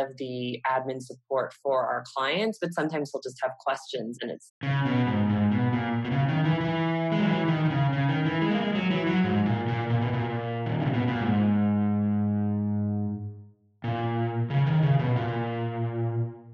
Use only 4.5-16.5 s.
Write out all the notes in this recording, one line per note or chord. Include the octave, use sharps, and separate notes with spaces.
C#3
B2
G#2
G#2
B2
A#2
B2
C#3
D#3
E3
E3
G#3
F#3
E3
D#3
D#3
C#3
C#3
D#3
E3
G#3
A#3
G#3
F#3
E3
F#3
G#2
A#2
A#2
A#2
B2
A#2
D#3
C#3
B2
A#2
G#2
A#2
C#3
D#3
C#3
B2
A#2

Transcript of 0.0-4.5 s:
of the admin support for our clients, but sometimes we'll just have questions and it's